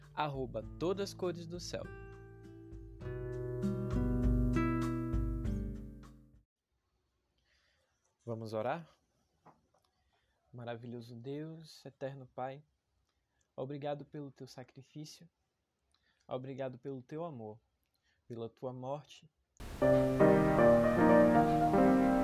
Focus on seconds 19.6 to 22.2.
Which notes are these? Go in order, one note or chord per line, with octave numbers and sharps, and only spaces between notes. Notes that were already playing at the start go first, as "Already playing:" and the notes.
C3 D5
D#3 G3 D#5
A#2 D5
D#5
F3 A#3 D#4
D5
D#3 F5
F5
G3 C4
F5